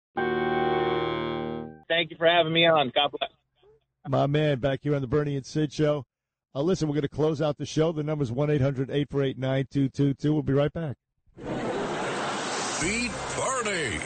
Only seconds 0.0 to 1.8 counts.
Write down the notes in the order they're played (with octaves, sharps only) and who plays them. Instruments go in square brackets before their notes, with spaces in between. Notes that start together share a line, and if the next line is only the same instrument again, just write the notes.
[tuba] D#2 [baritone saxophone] A#2 [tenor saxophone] F#4 [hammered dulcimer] G5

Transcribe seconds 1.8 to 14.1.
Thank you for having me on. God bless. My man, back here on the Bernie and Sid show. Uh, listen, we're going to close out the show. The number's 1 800 848 9222. We'll be right back. Beat Bernie.